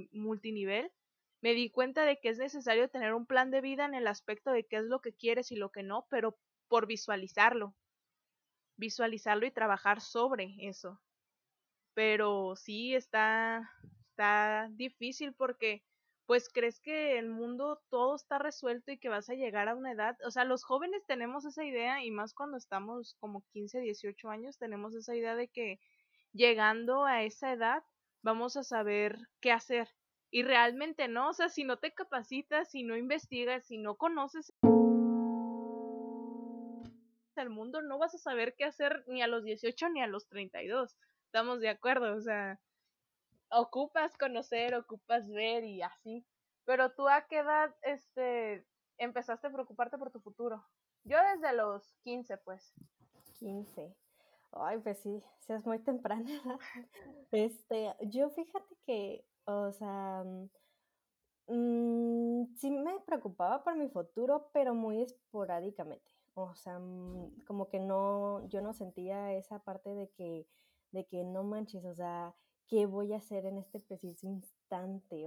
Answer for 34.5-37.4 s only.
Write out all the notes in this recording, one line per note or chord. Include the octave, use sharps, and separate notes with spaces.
A#3 C4 A4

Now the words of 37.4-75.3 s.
el mundo, no vas a saber qué hacer ni a los 18 ni a los 32. Estamos de acuerdo, o sea, ocupas conocer, ocupas ver y así. Pero tú a qué edad este empezaste a preocuparte por tu futuro? Yo desde los 15, pues. 15. Ay, pues sí, si es muy temprana. Este, yo fíjate que, o sea, mm, sí me preocupaba por mi futuro, pero muy esporádicamente. O sea, mm, como que no, yo no sentía esa parte de que, de que no manches, o sea, ¿qué voy a hacer en este preciso instante?